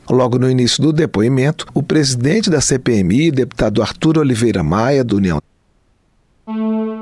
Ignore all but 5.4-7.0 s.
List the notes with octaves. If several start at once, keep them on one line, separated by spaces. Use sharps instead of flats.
A3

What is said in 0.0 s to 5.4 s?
Logo no início do depoimento, o presidente da CPMI, deputado Arthur Oliveira Maia, do União